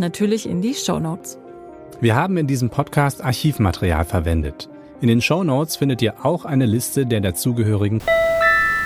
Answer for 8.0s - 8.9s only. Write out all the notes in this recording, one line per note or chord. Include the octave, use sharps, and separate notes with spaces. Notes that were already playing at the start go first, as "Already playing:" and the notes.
E5
E6 A6 B6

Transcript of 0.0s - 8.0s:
natürlich in die Show Notes. Wir haben in diesem Podcast Archivmaterial verwendet. In den Show Notes findet ihr auch eine Liste der dazugehörigen